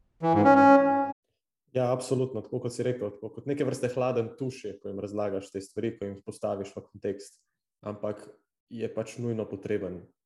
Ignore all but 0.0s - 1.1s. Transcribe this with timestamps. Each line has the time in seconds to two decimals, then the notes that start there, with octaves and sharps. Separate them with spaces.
0.22 E3
0.33 G#2
0.44 C#4
0.55 C#4